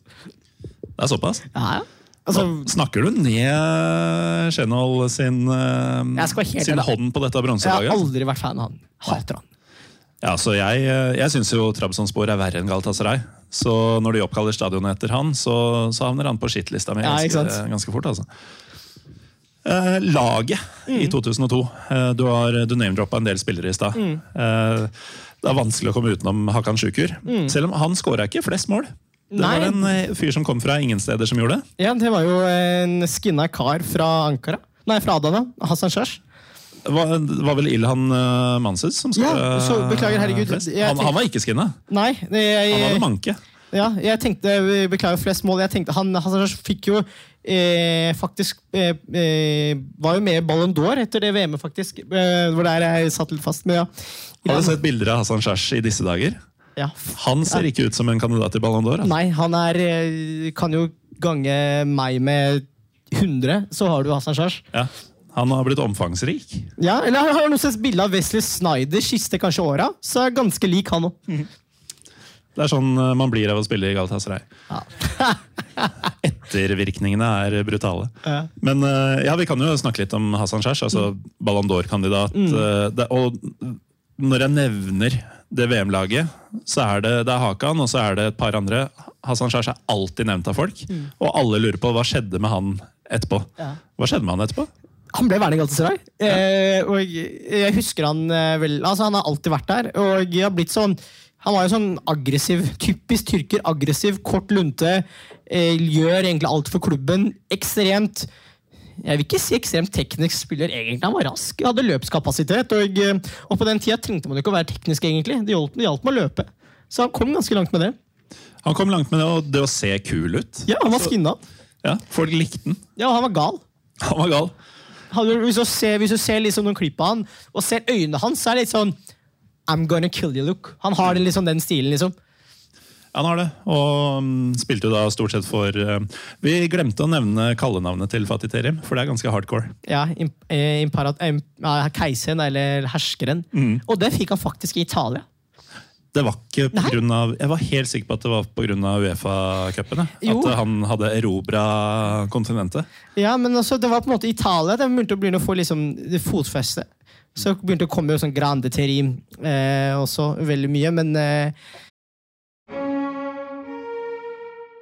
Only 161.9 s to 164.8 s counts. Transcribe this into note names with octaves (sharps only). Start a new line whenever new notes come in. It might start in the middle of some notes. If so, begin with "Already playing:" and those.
C#4
A#4